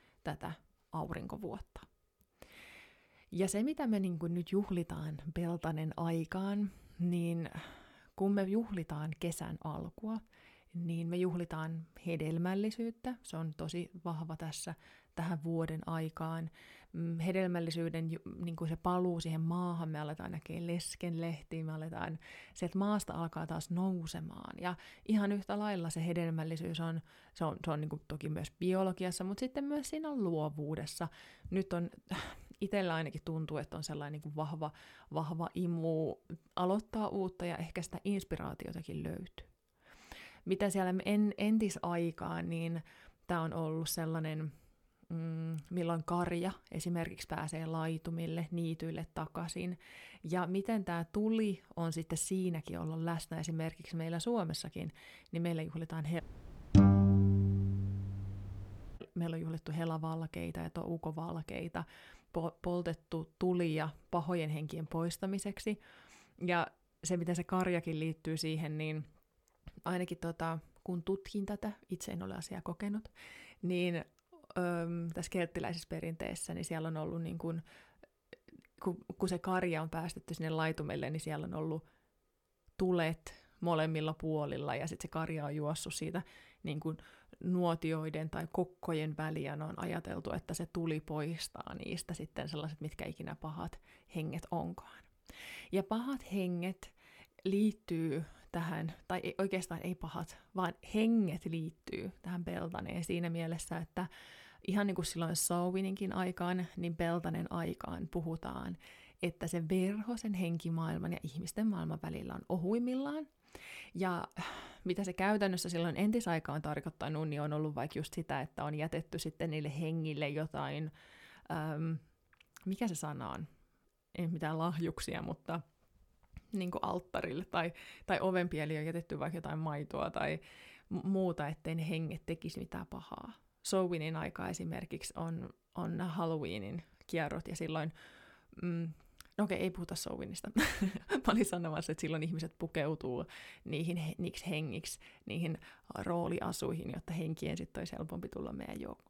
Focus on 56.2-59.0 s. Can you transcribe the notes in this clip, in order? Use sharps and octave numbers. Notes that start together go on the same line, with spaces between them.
G2 G3